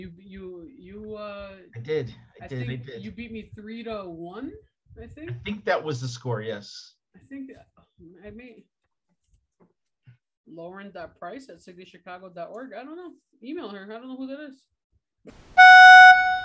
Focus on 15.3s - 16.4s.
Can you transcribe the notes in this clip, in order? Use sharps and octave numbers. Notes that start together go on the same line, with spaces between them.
F#5